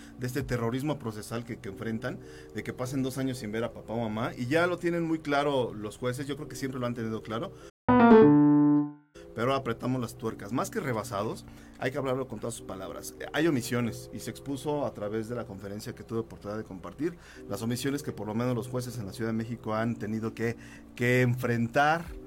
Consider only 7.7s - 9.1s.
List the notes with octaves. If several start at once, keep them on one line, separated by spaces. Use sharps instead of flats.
B3
A#3
A3
D3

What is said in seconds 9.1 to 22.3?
pero apretamos las tuercas. Más que hay que hablarlo con todas sus palabras. Hay omisiones, y se expuso a través de la conferencia que tuve oportunidad de compartir, las omisiones que por lo menos los jueces en la Ciudad de México han tenido que, que enfrentar